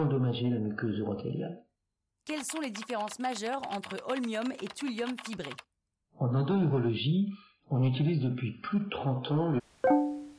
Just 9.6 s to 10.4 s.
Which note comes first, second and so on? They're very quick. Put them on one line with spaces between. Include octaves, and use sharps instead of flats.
C5 F#5 D4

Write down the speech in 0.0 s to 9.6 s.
endommager la muqueuse urothéliale. Quelles sont les différences majeures entre holmium et thulium fibré? En endourologie, on utilise depuis plus de 30 ans le